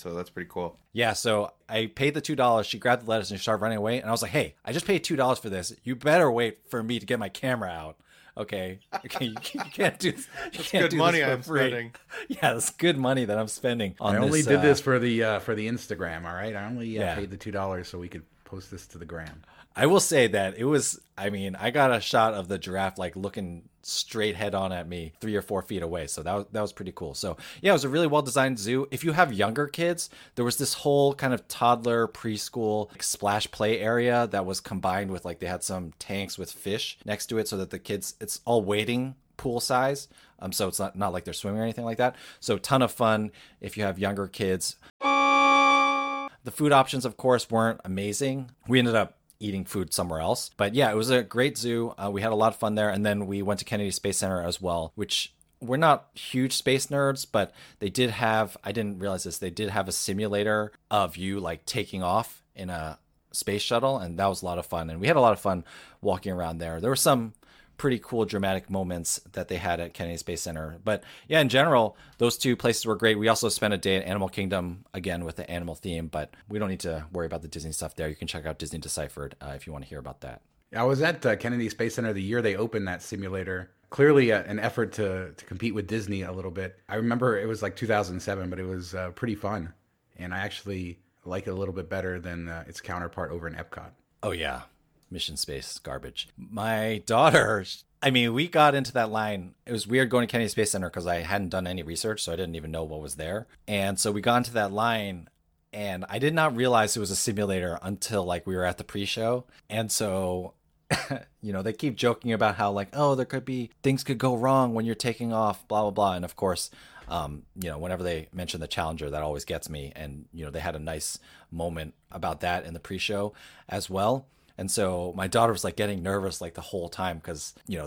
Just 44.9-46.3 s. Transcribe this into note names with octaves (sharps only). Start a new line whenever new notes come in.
C#4 D6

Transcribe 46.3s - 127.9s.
The food options, of course, weren't amazing. We ended up eating food somewhere else. But yeah, it was a great zoo. Uh, we had a lot of fun there. And then we went to Kennedy Space Center as well, which we're not huge space nerds, but they did have, I didn't realize this, they did have a simulator of you like taking off in a space shuttle. And that was a lot of fun. And we had a lot of fun walking around there. There were some pretty cool dramatic moments that they had at Kennedy Space Center. But yeah, in general, those two places were great. We also spent a day at Animal Kingdom again with the animal theme, but we don't need to worry about the Disney stuff there. You can check out Disney Deciphered uh, if you want to hear about that. I was at uh, Kennedy Space Center the year they opened that simulator. Clearly, uh, an effort to to compete with Disney a little bit. I remember it was like 2007, but it was uh, pretty fun, and I actually like it a little bit better than uh, its counterpart over in Epcot. Oh yeah, Mission Space garbage. My daughter, I mean, we got into that line. It was weird going to Kennedy Space Center because I hadn't done any research, so I didn't even know what was there. And so we got into that line, and I did not realize it was a simulator until like we were at the pre-show. And so, you know, they keep joking about how like, oh, there could be things could go wrong when you're taking off, blah blah blah. And of course, um, you know, whenever they mention the Challenger, that always gets me. And you know, they had a nice moment about that in the pre-show as well. And so my daughter was like getting nervous like the whole time because you know